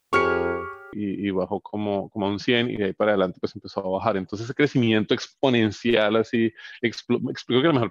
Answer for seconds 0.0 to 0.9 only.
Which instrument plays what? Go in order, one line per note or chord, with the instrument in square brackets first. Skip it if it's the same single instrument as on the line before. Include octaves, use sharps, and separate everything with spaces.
[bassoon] F2 [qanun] G4 G#4 C#5 [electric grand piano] C#6 F6 C#7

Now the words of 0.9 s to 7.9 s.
y, bajó como, como un 100 y de ahí para adelante pues empezó a bajar. Entonces ese crecimiento exponencial así, explico que la mejor